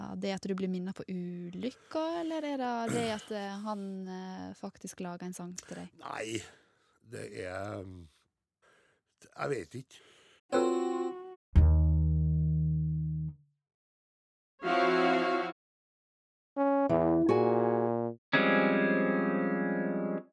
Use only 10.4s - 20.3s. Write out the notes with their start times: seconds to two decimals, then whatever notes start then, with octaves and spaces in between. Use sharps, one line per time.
10.53 C4 F4 F#4 A4 B4 C#5
11.56 D#2 D#3
14.65 F3 C4 E4 F#4 C#5 F5
16.57 C#4
16.89 E2 E3
17.29 A#2 F#4 G#4 G#5
18.33 F3 G3 G#3 C4 C#4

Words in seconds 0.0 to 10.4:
det at du blir minnet på ulykka, eller er det det at eh, han eh, faktisk laga en sang til deg? Nei, det er Jeg vet ikke.